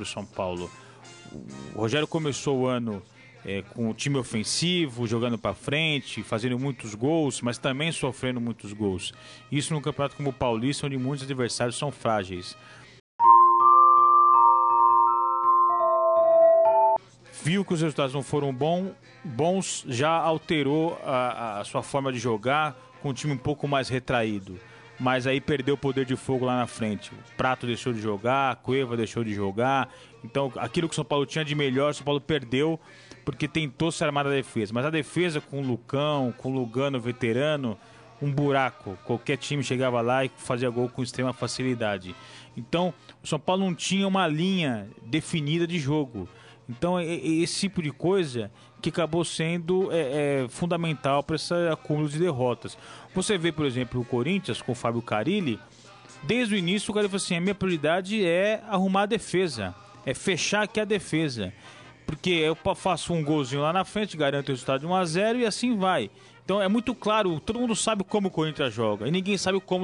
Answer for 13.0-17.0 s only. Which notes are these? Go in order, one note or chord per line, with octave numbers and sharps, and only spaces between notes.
A#5
F4 C6
C5 D6
F4 D6
C6
C5 A#5
F4 A#5
C6
A#5
C5 E6
F4 C6
F5
C5 E5
E4 E5
F5
E5
F5
G4
A5